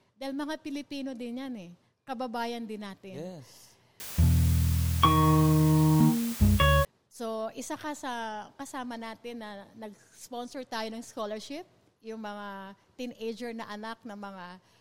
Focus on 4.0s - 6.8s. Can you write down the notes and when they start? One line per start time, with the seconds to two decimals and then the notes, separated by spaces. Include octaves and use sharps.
4.18 E2 B2
5.03 D#3 C#6
6.00 A#3
6.40 B1 F#2 G#3
6.60 D2 C#5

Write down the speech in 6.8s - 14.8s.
So, isa ka sa kasama natin na nag-sponsor tayo ng scholarship. Yung mga teenager na anak ng mga